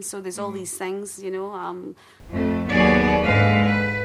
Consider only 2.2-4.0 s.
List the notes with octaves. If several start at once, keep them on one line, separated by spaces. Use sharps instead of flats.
F2 A3
D#2 F#3 B3 G#4 C#5 D5
G#2 D3 G#3 B4 F5
B4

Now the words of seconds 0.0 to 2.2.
So there's all these things. You know, um,